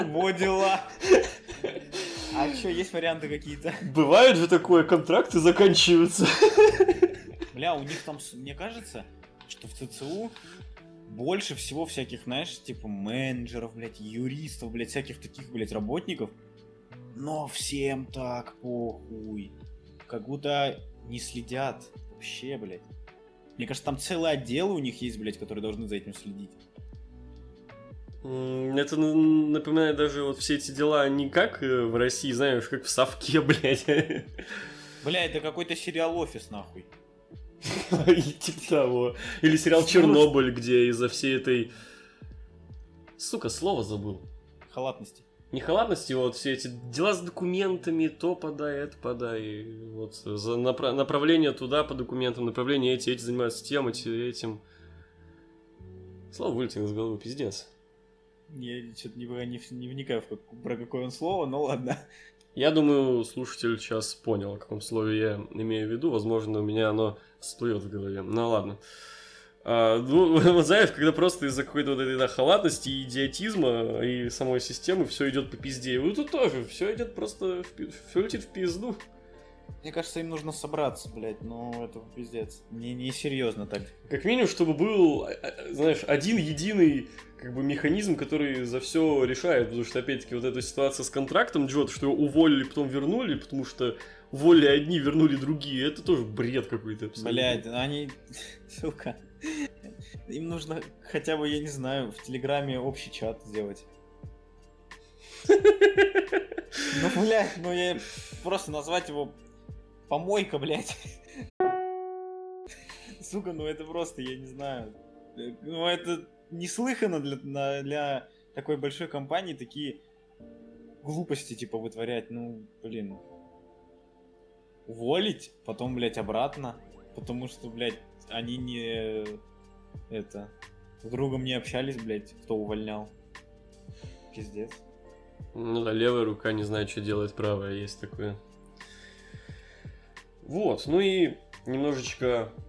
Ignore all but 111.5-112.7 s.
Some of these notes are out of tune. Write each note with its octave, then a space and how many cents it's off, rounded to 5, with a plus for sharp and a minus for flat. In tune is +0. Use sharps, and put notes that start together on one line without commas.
F#4 +5